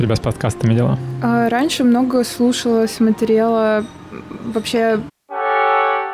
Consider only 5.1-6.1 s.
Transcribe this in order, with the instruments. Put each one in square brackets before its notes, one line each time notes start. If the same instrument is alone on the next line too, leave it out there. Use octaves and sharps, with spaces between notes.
[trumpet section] C#4 G4 A4 F#5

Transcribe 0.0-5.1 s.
тебя с подкастами дела? А, раньше много слушала, смотрела вообще